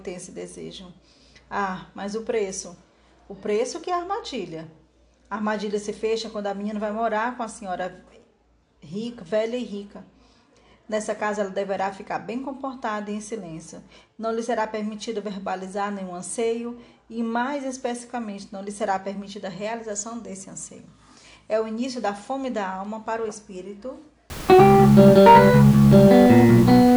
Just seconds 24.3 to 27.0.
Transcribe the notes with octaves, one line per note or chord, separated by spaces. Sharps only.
F#4
C#2 G4
C#2
G3
G3
A#4
C#2 B4
C#2
C#2
G3
B3
A#2
B1
B3